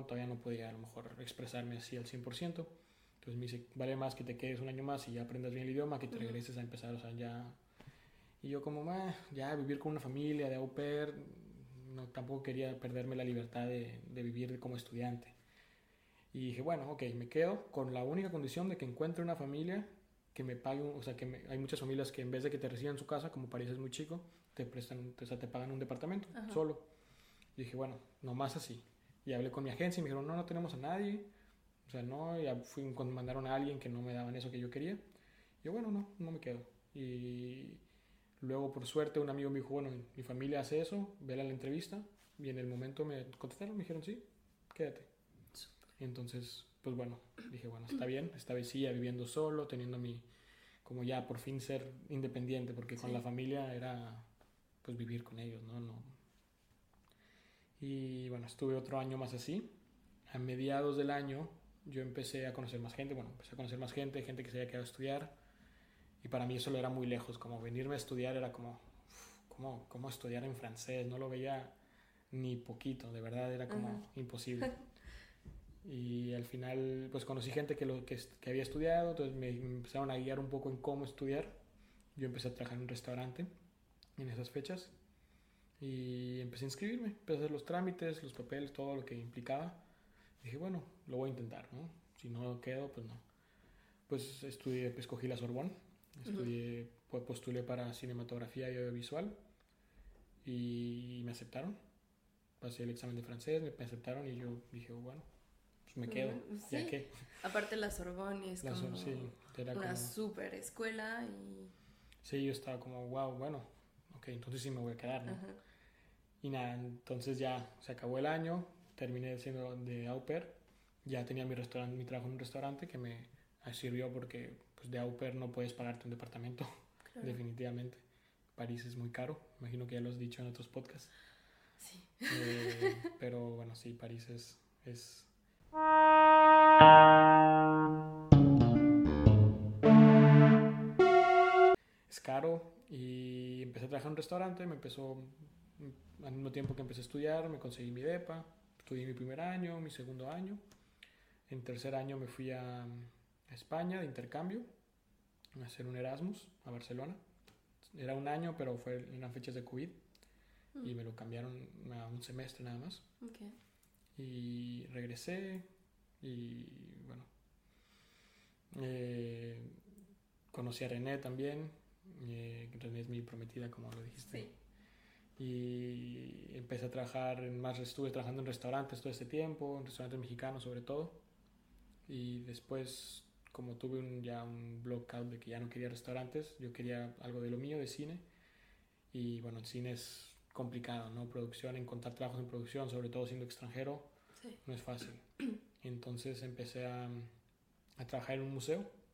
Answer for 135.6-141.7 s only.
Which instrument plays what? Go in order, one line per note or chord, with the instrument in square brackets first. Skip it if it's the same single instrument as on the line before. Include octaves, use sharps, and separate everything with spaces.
[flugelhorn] D#4
[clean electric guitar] D#3
[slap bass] C#3
A#2
D4
D2
G#2
[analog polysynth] D3 A3
F#4 F5